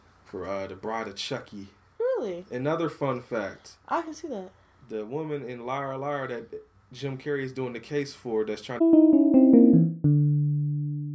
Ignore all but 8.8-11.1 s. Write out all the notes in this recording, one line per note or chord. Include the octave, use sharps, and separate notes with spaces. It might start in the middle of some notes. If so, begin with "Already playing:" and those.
Already playing: E4
D#4
C#4
C4
A#3
E3
D3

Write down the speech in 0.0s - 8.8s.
for uh, the Bride of Chucky. Really? Another fun fact: I can see that. the woman in Liar Liar that Jim Carrey is doing the case for, that's trying